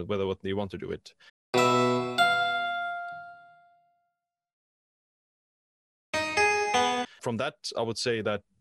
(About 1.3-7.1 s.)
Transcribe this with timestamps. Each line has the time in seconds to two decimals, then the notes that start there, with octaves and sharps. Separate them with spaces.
1.54 B2 E5
2.18 F5
6.14 D#4
6.37 G#4
6.74 B3